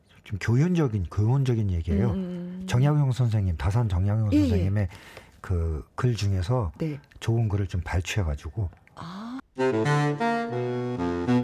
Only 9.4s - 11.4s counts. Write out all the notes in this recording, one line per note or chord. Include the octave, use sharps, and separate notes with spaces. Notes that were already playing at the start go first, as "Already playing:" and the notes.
C3
A2
D3
A#3
B2
F2
B2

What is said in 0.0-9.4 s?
좀 교훈적인 교훈적인 얘기예요. 음. 정약용 선생님, 다산 정약용 예, 예. 선생님의 그 글 중에서 네. 좋은 글을 좀 발췌해 가지고 아.